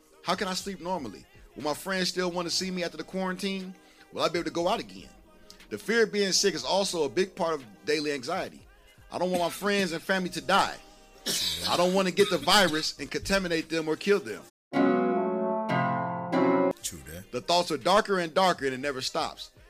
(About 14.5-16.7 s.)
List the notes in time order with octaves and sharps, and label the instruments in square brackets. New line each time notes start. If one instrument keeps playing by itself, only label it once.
[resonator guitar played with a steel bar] F#3 G#3 C#4 [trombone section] B3 F4
[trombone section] A3
[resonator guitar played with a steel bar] A2 C3 F3
[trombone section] C3 F3 C#4 [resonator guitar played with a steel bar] F#3 C4 E4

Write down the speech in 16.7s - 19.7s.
True that. The thoughts are darker and darker and it never stops.